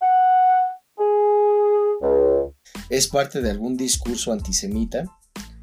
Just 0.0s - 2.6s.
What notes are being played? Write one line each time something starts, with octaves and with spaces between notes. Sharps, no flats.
F#5
G#4
C#2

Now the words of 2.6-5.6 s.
es parte de algún discurso antisemita.